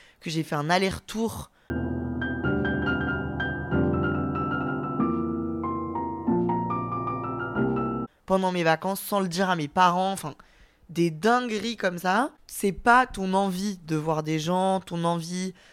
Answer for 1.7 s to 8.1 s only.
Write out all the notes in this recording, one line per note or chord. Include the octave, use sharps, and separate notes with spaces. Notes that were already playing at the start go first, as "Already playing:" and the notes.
Already playing: E1 E2 C3 E3 A3 F6 G6
G6
E1 D2 D3 G3 F6
G6
G6
F6
G6
F6
G6
F1 F2 D3 G3 F6
E6
F6
E6
E6
F6
E6
F6
E6
F2 E3 A#3 D6
C6
A#5
A#1 A#2 F3 A5
A#5
D6
D6
D6
E6
F6
C2 C3 G3 A#3 F6
E6